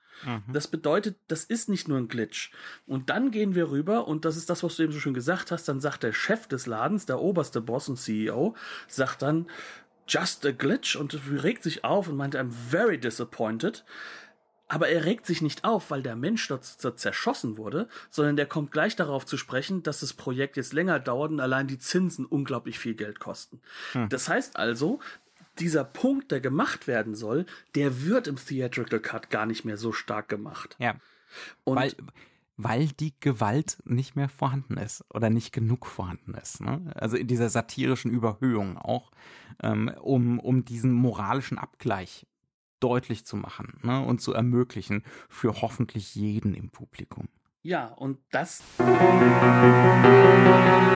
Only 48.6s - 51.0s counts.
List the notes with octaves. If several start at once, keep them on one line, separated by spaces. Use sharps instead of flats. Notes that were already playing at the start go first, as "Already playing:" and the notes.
B2 F4
F#4
F4
F#3
B2
B2
B2
F#3
B2 G4
F#3
F#3
F#3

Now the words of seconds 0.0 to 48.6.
Mhm. Das bedeutet, das ist nicht nur ein Glitch. Und dann gehen wir rüber, und das ist das, was du eben so schön gesagt hast, dann sagt der Chef des Ladens, der oberste Boss und CEO, sagt dann, just a glitch und regt sich auf und meint, I'm very disappointed. Aber er regt sich nicht auf, weil der Mensch dort, zerschossen wurde, sondern der kommt gleich darauf zu sprechen, dass das Projekt jetzt länger dauert und allein die Zinsen unglaublich viel Geld kosten. Hm. Das heißt also, dieser Punkt, der gemacht werden soll, der wird im Theatrical Cut gar nicht mehr so stark gemacht. Ja. Und weil, weil die Gewalt nicht mehr vorhanden ist oder nicht genug vorhanden ist. Ne? Also in dieser satirischen Überhöhung auch, ähm, um, um diesen moralischen Abgleich deutlich zu machen ne? und zu ermöglichen für hoffentlich jeden im Publikum. Ja, und das